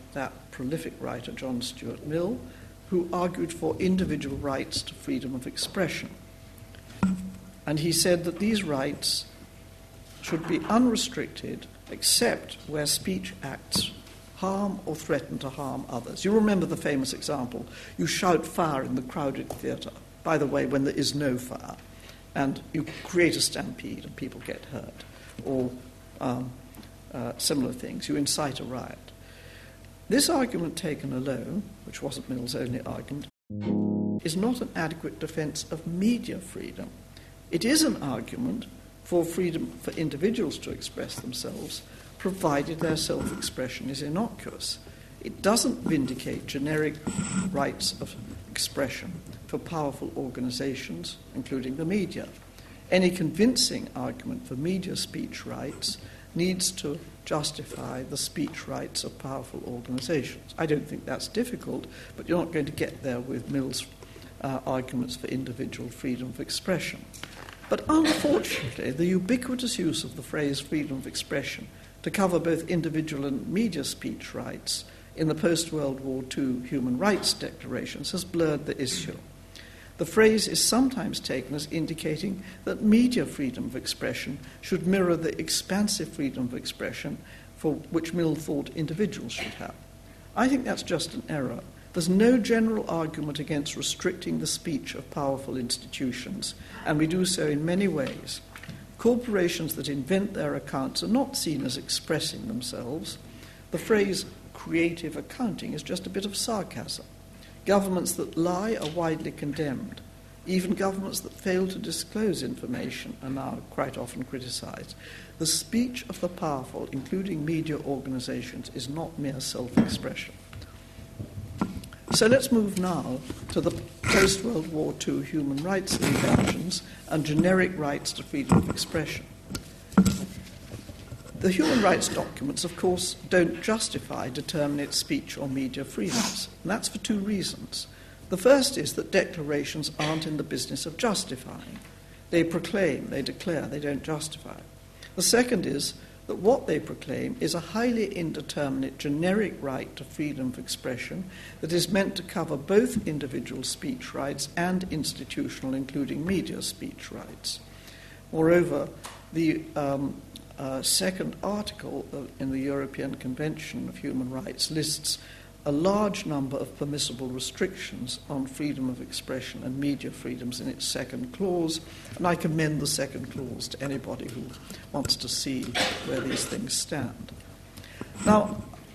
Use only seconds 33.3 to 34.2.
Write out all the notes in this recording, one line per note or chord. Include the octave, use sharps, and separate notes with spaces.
G#2
F3 G#3 B3 D#4